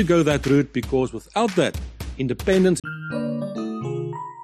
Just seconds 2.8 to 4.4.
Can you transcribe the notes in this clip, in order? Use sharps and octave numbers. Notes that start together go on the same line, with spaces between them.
D#3 F6 G6
D3 A#3 B4 C#5 D5
G3 D5
A3 E4 F#4 D#6
C3 D#3 F4 G#4
A#5 B5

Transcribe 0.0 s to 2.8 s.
go that route because without that, independence